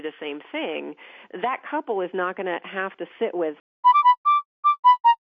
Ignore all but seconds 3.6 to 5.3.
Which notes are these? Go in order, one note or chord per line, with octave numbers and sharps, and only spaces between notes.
B5
D6
B5
D6
D6
B5
A#5